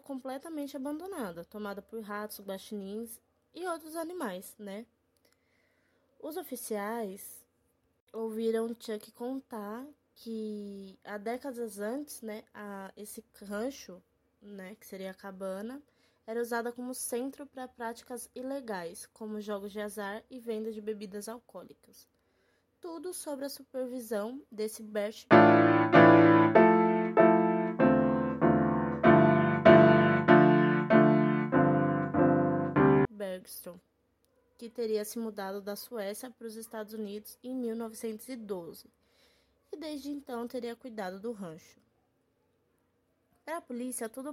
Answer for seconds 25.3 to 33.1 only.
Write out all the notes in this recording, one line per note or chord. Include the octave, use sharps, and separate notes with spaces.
A2 E3 A3 D4 F4
A2 E3 A3 D4 F4
F3 A3 E4 A4
F3 A3 E4 A4
E2 D3 A3 C4 F4
E2 D3 A3 C4 F4
G2 D3 F3 A3 E4
G2 D3 F3 A3 E4
D3 F3 A3
D3 F3 A3
G2 D3 F3 C4
G2 D3 F3 C4
D2 C3 G3